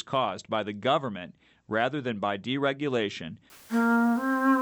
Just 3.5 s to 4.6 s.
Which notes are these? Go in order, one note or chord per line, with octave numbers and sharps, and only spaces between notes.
A#3
C4